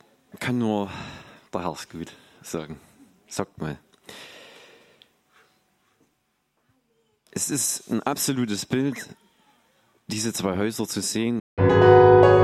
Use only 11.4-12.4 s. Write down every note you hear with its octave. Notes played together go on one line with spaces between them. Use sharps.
G#1 F#2 F#3 B4
G#4
F#4 B4
G#4 C#5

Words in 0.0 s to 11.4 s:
kann nur der Herr ist gut sagen. Sagt mal. Es ist ein absolutes Bild, diese zwei Häuser zu sehen.